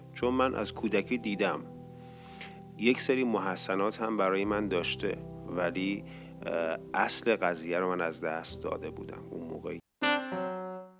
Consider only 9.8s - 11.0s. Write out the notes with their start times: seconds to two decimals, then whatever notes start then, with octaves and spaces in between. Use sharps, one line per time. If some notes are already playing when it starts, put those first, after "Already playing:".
10.02 C4 D4
10.32 F#3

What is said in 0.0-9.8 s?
چون من از کودکی دیدم. یک سری محسنات هم برای من داشته. ولی اصل قضیه رو من از دست داده بودم. اون موقعی